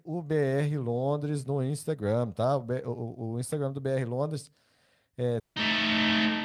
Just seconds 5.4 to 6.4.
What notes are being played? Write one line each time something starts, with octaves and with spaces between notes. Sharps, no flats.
A3 D#4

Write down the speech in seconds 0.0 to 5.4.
o BR Londres no Instagram, tá? O, o, o Instagram do BR Londres é,